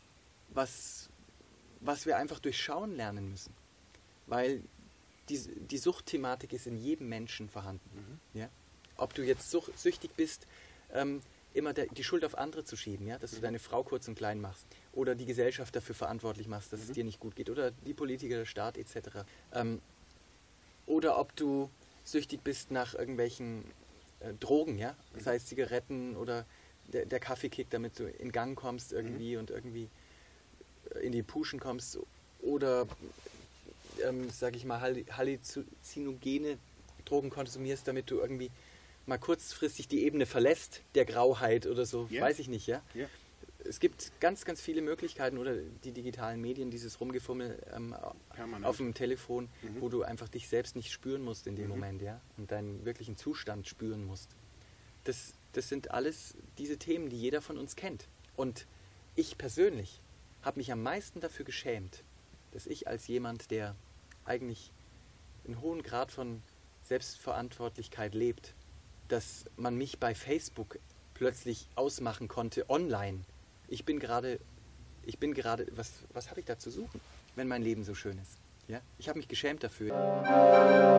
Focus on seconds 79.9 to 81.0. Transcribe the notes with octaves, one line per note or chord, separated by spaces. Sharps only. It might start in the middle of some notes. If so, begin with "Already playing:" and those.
Already playing: C#3 G3 C4
C#3 G3 C4 G5
G5
G5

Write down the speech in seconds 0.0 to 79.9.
was, was wir einfach durchschauen lernen müssen. Weil die, die Suchtthematik ist in jedem Menschen vorhanden. Mhm. Ja? ob du jetzt süchtig bist, ähm, immer der, die Schuld auf andere zu schieben, ja? dass du mhm. deine Frau kurz und klein machst oder die Gesellschaft dafür verantwortlich machst, dass mhm. es dir nicht gut geht oder die Politiker, der Staat etc. Ähm, oder ob du süchtig bist nach irgendwelchen äh, Drogen, ja, das mhm. heißt Zigaretten oder der, der Kaffeekick, damit du in Gang kommst irgendwie mhm. und irgendwie äh, in die Puschen kommst oder ähm, sag ich mal halluzinogene Drogen konsumierst, damit du irgendwie mal kurzfristig die Ebene verlässt, der Grauheit oder so, yeah. weiß ich nicht, ja. Yeah. Es gibt ganz, ganz viele Möglichkeiten oder die digitalen Medien, dieses Rumgefummel ähm, auf dem Telefon, mhm. wo du einfach dich selbst nicht spüren musst in dem mhm. Moment, ja, und deinen wirklichen Zustand spüren musst. Das, das sind alles diese Themen, die jeder von uns kennt. Und ich persönlich habe mich am meisten dafür geschämt, dass ich als jemand, der eigentlich einen hohen Grad von Selbstverantwortlichkeit lebt, dass man mich bei Facebook plötzlich ausmachen konnte online. Ich bin gerade ich bin gerade, was, was habe ich da zu suchen, wenn mein Leben so schön ist? Ja? Ich habe mich geschämt dafür.